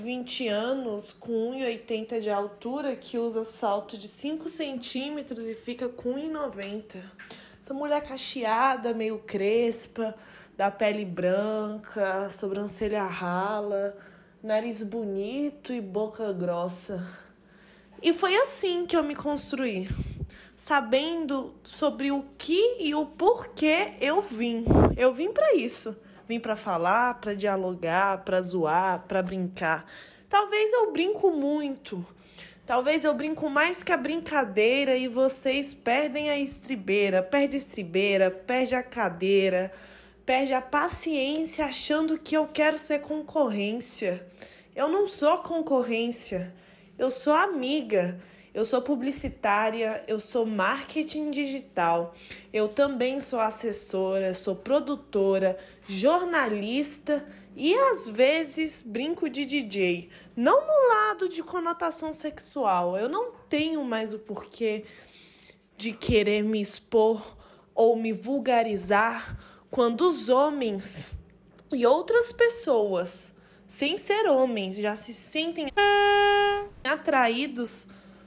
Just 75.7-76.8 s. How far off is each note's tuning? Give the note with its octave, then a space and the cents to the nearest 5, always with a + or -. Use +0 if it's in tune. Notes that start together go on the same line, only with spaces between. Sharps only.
G#4 -35